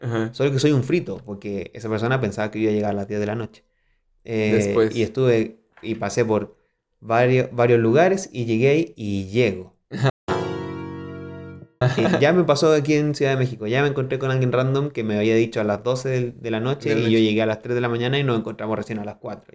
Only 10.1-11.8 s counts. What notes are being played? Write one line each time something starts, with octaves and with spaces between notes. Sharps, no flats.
F#2 A2 C#3 E3 F3 E4 F#4 A#4